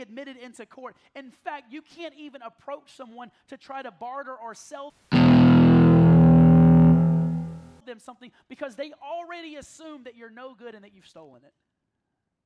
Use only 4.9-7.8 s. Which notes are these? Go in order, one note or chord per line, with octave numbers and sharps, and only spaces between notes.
E2 B2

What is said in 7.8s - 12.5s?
them something because they already assume that you're no good and that you've stolen it.